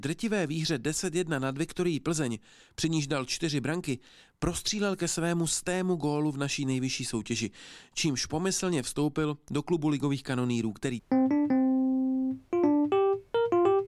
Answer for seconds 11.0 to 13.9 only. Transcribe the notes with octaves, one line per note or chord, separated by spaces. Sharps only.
C4
D4
C4
F4
D4
G4
A#4
F4
G4